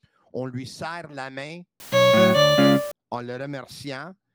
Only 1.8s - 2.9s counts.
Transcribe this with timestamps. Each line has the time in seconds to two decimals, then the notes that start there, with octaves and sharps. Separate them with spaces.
1.92 B1 C#5
2.13 A2 F#3
2.35 D2 D5
2.58 C#3 G#3 C#4 F4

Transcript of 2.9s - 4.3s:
en le remerciant